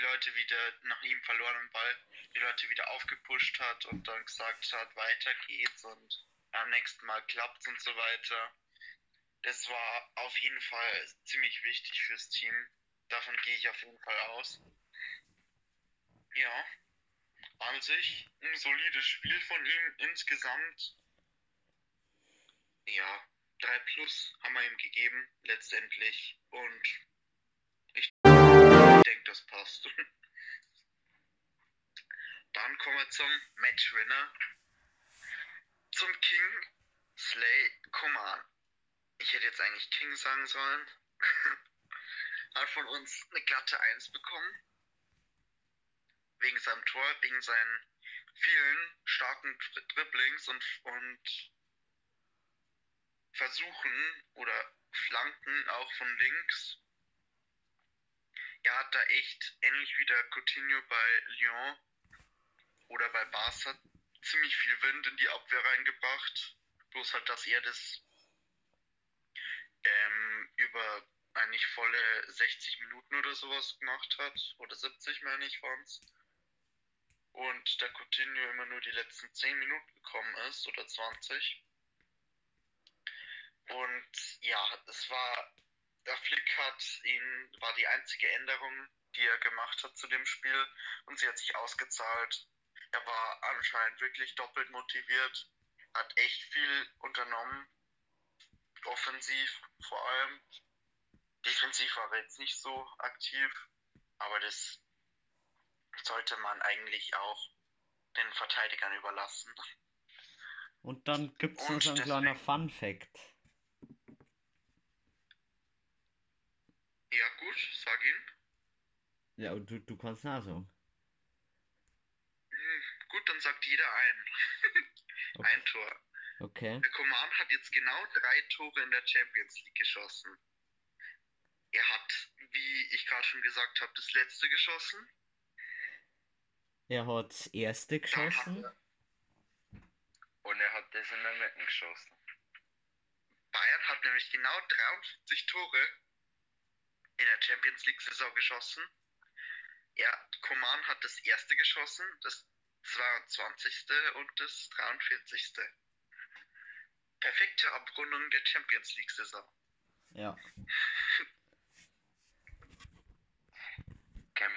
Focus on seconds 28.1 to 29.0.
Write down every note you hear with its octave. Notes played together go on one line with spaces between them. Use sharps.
D#2 D3 G4
F2 D#3 G4